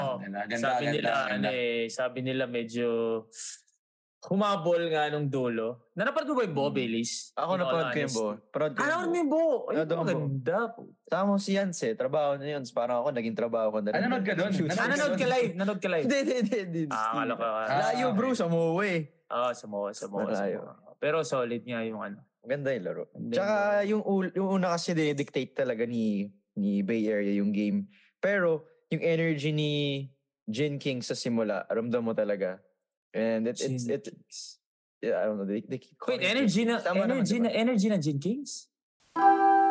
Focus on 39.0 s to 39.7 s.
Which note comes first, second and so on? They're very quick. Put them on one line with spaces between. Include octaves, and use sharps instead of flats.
E4 G5 G4